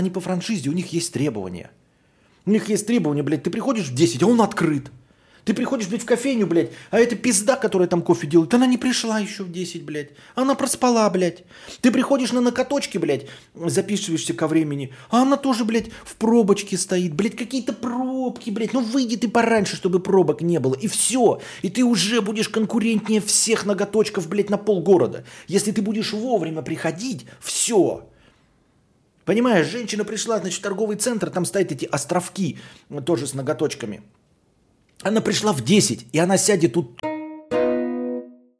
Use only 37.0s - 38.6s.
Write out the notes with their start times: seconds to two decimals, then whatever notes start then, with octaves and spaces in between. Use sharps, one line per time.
37.03 D#4
37.51 B3 D#4 F4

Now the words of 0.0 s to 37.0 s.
они по франшизе, у них есть требования. У них есть требования, блядь, ты приходишь в 10, а он открыт. Ты приходишь, блядь, в кофейню, блядь, а эта пизда, которая там кофе делает, она не пришла еще в 10, блядь. Она проспала, блядь. Ты приходишь на накаточки, блядь, записываешься ко времени, а она тоже, блядь, в пробочке стоит. Блядь, какие-то пробки, блядь. Ну выйди ты пораньше, чтобы пробок не было. И все. И ты уже будешь конкурентнее всех ноготочков, блядь, на полгорода. Если ты будешь вовремя приходить, все. Понимаешь, женщина пришла, значит, в торговый центр, там стоят эти островки, тоже с ноготочками. Она пришла в 10, и она сядет тут